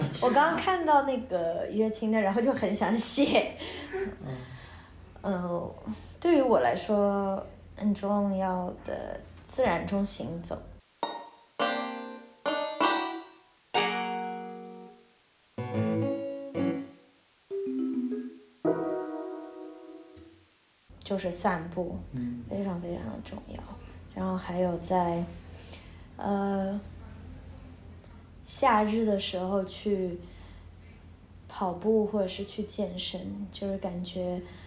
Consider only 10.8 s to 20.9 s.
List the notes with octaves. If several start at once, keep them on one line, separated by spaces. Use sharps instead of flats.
A#5
A#3 C4 D4 G4
D4 D#4
E4 F#4 G4 A#5
F#3 A#3 G#4 F#5 A#5
B2
A2 E3
C#4
E3 F#3 C#4
G4
C4
E4
B3
G#4
D#4 E4 F#4 A#4 B4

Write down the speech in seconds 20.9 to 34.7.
就是散步，嗯非常非常的重要。然后还有在呃夏日的时候去跑步或者是去健身，就是感觉